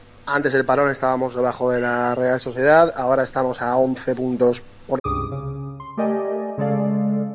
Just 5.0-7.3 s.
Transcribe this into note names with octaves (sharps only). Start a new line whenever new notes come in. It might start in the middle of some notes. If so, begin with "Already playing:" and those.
C#2 G2 C3 G#4 D6 D#6
C#3
C6
A3 G4 A#4 D5 D#5 G#5
C#3 G#3 A4 D5 F5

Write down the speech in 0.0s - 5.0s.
antes del parón estábamos debajo de la Real Sociedad, ahora estamos a 11 puntos por